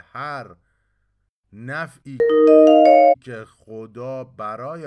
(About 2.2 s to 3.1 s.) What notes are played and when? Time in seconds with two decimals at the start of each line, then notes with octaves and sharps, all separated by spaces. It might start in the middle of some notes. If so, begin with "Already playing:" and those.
Already playing: A#4
2.30 D#4
2.47 D#5
2.67 F5
2.86 C#5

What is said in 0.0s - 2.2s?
هر نفعی